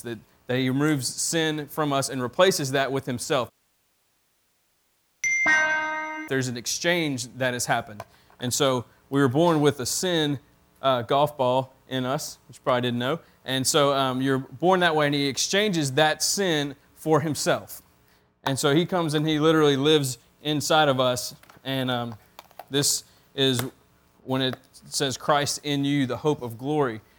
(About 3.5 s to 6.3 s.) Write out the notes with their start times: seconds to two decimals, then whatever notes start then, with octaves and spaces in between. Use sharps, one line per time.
5.24 C7
5.46 D#4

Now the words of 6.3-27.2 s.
There's an exchange that has happened, and so we were born with a sin uh, golf ball in us, which probably didn't know. And so um, you're born that way, and he exchanges that sin for himself. And so he comes and he literally lives inside of us and um, this is when it says Christ in you, the hope of glory.